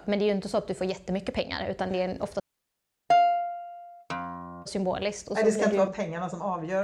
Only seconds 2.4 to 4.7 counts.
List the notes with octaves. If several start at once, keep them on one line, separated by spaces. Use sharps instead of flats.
F5
F2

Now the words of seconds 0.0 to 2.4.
Men det är ju inte så att du får jättemycket pengar utan det är ofta